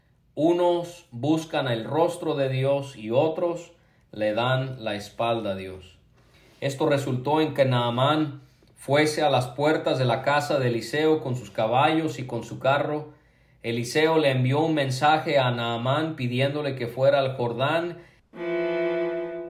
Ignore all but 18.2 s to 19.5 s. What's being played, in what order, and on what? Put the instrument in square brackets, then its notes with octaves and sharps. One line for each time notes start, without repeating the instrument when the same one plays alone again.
[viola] E3 F3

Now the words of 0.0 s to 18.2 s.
unos buscan el rostro de Dios y otros le dan la espalda a Dios. Esto resultó en que Naamán fuese a las puertas de la casa de Eliseo con sus caballos y con su carro. Eliseo le envió un mensaje a Naamán pidiéndole que fuera al Jordán